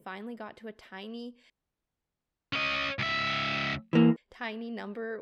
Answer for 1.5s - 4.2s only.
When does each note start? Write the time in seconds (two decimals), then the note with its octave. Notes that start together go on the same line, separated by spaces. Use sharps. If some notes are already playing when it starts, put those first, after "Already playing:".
2.53 C#4 D#5
2.99 C#2 E5
3.93 E3 A#3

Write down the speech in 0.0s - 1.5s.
finally got to a tiny,